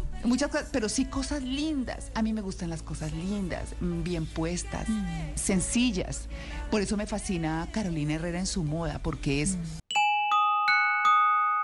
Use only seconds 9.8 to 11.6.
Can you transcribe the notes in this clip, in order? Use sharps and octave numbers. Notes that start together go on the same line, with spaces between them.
F#7
G#5 E7
D#6
F#6 C#7
D#6